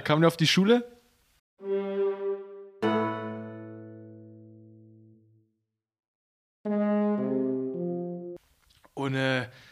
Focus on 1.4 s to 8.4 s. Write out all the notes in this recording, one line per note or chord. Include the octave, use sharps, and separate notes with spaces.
G3
A2 A4 B4 F#5
G#3
C3
F3